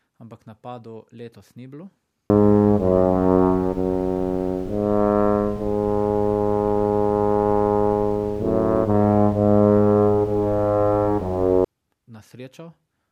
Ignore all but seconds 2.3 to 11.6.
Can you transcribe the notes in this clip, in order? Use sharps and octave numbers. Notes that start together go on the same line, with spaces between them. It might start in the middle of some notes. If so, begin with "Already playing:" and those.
Already playing: G#2
F#2
F#2
G#2
G#2
F#2 A2
G#2
G#2
G#2
F#2